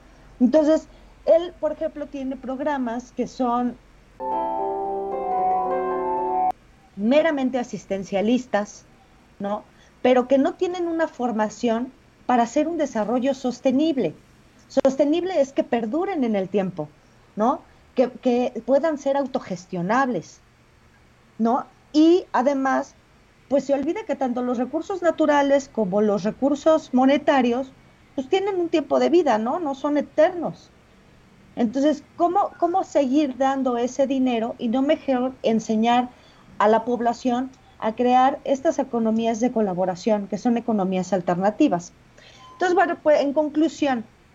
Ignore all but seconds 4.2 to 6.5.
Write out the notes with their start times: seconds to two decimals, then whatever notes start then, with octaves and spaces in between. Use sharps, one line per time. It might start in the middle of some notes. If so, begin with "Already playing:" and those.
Already playing: G3 C4 A5
4.31 E4 G5
4.58 G3
4.85 G3
5.11 F#3 C5
5.31 B4
5.38 F#3
5.51 B4
5.64 C4
5.71 C5
5.91 E4 A5
6.17 F#3